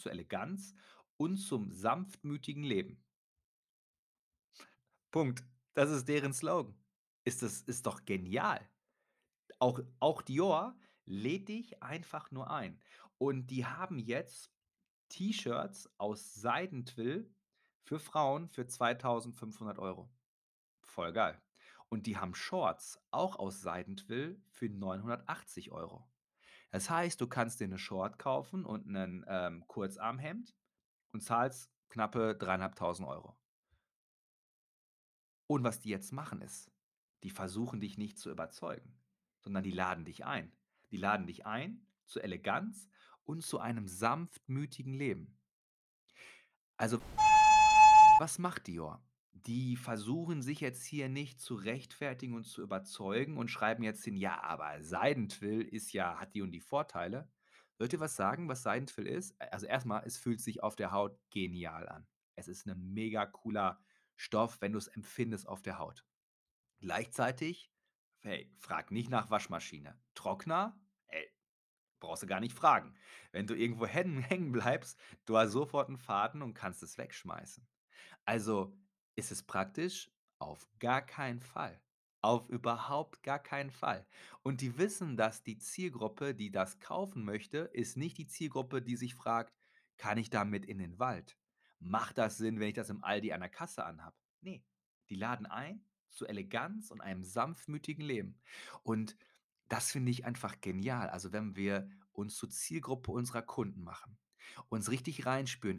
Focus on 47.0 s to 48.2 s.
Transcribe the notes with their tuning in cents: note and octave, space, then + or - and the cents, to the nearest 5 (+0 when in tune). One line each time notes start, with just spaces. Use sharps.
A5 -40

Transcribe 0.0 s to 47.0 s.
zur Eleganz und zum sanftmütigen Leben.“ Punkt. Das ist deren Slogan. Ist das ist doch genial. Auch auch Dior lädt dich einfach nur ein. Und die haben jetzt T-Shirts aus Seidentwill für Frauen für 2.500 €. Voll geil. Und die haben Shorts, auch aus Seidentwill, für 980 €. Das heißt, du kannst dir 'ne Short kaufen und 'nen, ähm, Kurzarmhemd und zahlst knappe 3.500 €. Und was die jetzt machen, ist, die versuchen dich nicht zu überzeugen, sondern die laden dich ein. Die laden dich ein zur Eleganz und zu einem sanftmütigen Leben. Also,